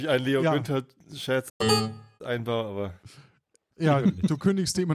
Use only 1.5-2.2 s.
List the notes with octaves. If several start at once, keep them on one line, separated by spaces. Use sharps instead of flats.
A2
G#4